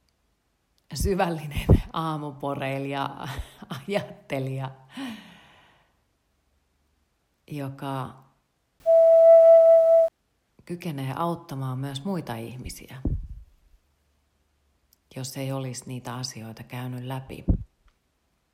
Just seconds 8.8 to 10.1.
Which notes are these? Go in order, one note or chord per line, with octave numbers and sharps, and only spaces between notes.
E5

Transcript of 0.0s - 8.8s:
syvällinen aamuporeilija, ajattelija, joka